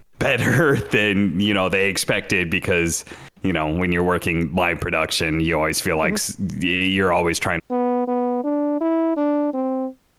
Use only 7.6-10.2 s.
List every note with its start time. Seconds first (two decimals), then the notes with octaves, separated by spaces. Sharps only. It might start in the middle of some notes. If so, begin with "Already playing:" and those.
7.71 B3
8.07 B3
8.44 D4
8.81 E4
9.17 D4
9.54 C4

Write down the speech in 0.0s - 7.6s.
better than you know they expected because you know when you're working live production you always feel like s you're always trying